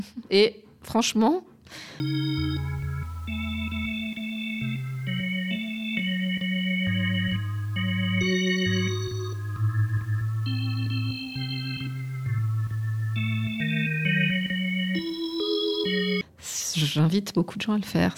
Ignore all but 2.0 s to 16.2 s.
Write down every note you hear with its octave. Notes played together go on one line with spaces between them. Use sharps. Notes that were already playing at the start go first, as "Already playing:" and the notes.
Already playing: C#3 D#4
E2
E2
A3
A3
A3
C3
F#3
A3
F#3
F#3
G#2
G#2
F#3
F#4
G#2
G#2
A2
A2
C4
C4
C3
C3
A2
A2
A3
D#3
F#3
F#3
E4
G#4
F#3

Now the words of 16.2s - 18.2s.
j'invite beaucoup de gens à le faire.